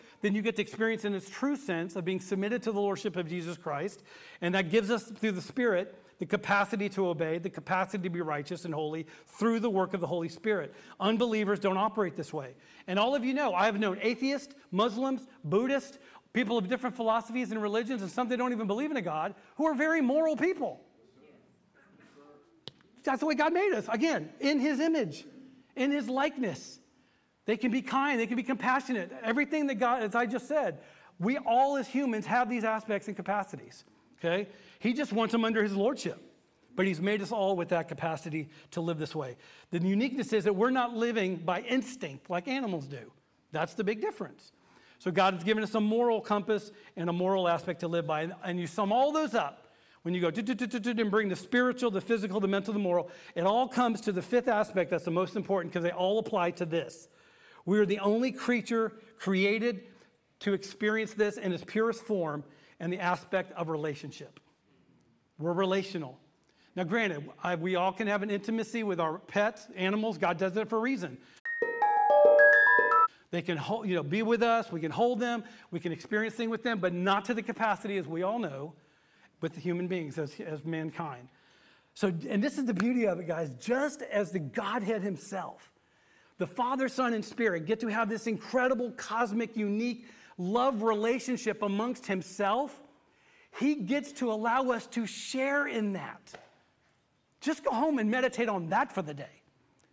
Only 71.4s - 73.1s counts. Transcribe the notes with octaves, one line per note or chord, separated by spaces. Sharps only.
A#6
A#4
G#5
G5
D5
A#4
G#6
A6
B5
A#4
E6